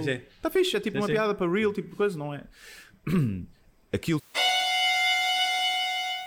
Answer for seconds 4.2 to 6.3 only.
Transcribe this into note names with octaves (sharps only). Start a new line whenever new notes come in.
F5 F#5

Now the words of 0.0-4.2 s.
sim. Está fixe, é tipo Sim, uma sim. piada para real, tipo coisa, não é? Aquilo